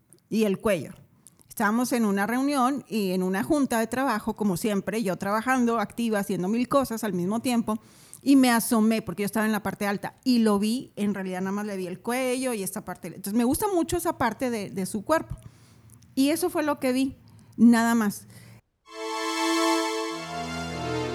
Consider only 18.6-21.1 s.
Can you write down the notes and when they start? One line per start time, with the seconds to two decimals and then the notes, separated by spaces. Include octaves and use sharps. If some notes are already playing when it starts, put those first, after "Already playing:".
18.84 E4 A4 A5 C6 C#6
20.09 E2 F5
20.67 B2 D#4 F4 A4